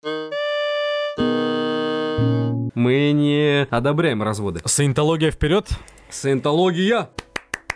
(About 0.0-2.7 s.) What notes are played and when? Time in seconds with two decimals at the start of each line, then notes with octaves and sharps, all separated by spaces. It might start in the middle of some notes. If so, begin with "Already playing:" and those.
0.05 D#3
0.32 D5
1.18 D#3 B3 G#4
2.18 A#2 C#4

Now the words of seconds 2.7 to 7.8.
Мы не одобряем разводы. Саентология вперед! Саентология!